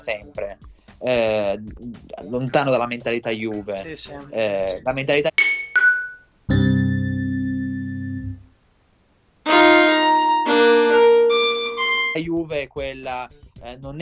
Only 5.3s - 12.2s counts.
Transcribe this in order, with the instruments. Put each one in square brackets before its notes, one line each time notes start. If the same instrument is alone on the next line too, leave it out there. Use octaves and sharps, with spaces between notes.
[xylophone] C#7
F#6
[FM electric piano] C2 G2 C4 A6
[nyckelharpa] D#4 F4
A#5
A#3 D4
A#4
D6
C6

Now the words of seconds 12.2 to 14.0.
Juve è quella eh, non